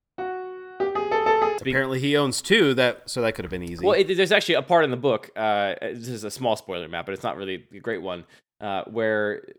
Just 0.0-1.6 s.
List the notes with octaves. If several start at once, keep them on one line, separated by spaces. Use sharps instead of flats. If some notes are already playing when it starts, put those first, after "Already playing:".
F#4
G4
G#4
A4
A4
G#4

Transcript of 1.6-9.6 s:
to be- Apparently, he owns two. That so that could have been easy. well, it, there's actually a part in the book. Uh, this is a small spoiler, Matt, but it's not really a great one. Uh, where